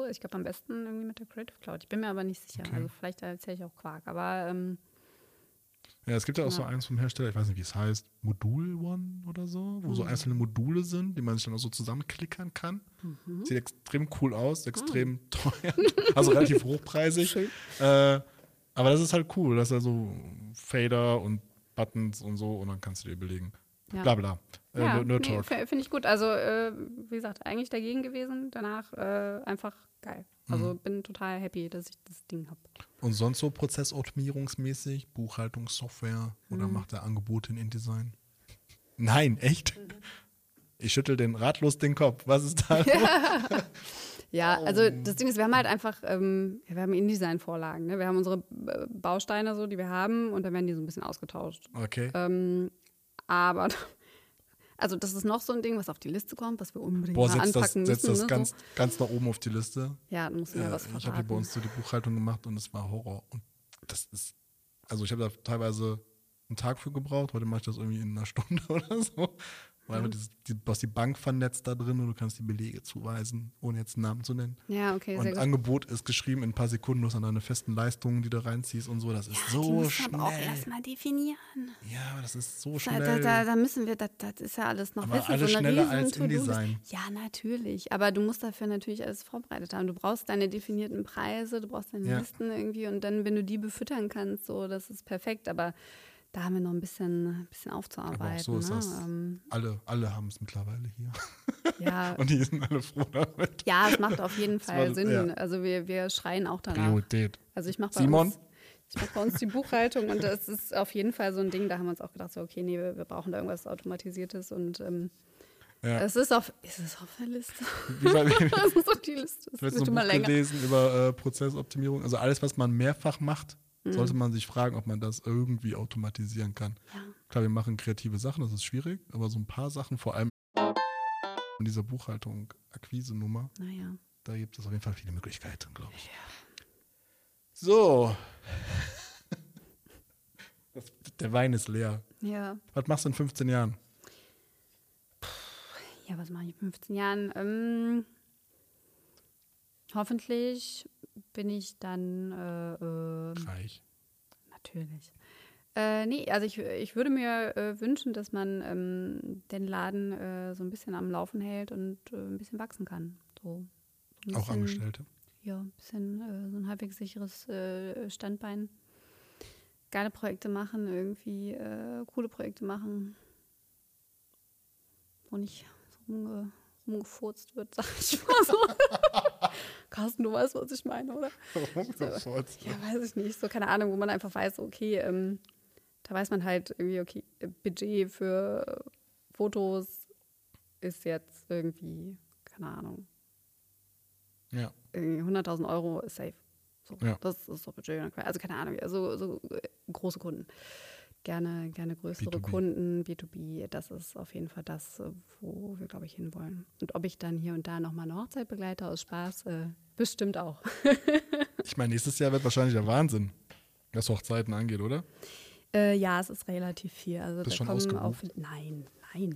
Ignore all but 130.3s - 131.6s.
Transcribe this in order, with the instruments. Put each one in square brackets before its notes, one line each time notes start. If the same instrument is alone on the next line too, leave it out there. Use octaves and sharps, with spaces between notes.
[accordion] A2 G#3 [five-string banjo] A3 C4 A#5
[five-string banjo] C5 [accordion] A5
[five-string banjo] G3
B4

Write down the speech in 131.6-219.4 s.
in dieser Buchhaltung, Akquise-Nummer, Naja. da gibt es auf jeden Fall viele Möglichkeiten, glaube ich. So. Das, der Wein ist leer. Ja. Was machst du in 15 Jahren? Ja, was mache ich in 15 Jahren? Ähm, hoffentlich bin ich dann äh, äh, Reich. Natürlich. Äh, nee, also ich, ich würde mir äh, wünschen, dass man ähm, den Laden äh, so ein bisschen am Laufen hält und äh, ein bisschen wachsen kann. So, so ein Auch bisschen- Angestellte. Ja, ein bisschen äh, so ein halbwegs sicheres äh, Standbein. Geile Projekte machen, irgendwie äh, coole Projekte machen, wo nicht so rumge, rumgefurzt wird, sag ich mal so. Carsten, du weißt, was ich meine, oder? Ja, weiß ich nicht. So, keine Ahnung, wo man einfach weiß, okay, ähm, da weiß man halt irgendwie, okay, Budget für Fotos ist jetzt irgendwie, keine Ahnung, Ja. irgendwie 100.000 Euro ist safe. So, Ja. Das ist so Budget. Also keine Ahnung, also so äh, große Kunden. Gerne, gerne größere B2B. Kunden, B2B, das ist auf jeden Fall das, wo wir, glaube ich, hinwollen. Und ob ich dann hier und da nochmal eine Hochzeit begleite aus Spaß, äh, bestimmt auch. Ich meine, nächstes Jahr wird wahrscheinlich der Wahnsinn, was Hochzeiten angeht, oder? Äh, ja, es ist relativ viel. Also Bist da schon kommen auch nein, nein.